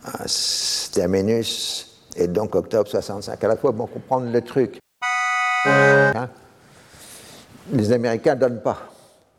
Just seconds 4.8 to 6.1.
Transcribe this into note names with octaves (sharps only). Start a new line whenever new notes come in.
F#5 B5 D#6
C#3 G#3 C5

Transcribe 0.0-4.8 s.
Terminus et donc octobre 65. À la fois, bon, comprendre le truc.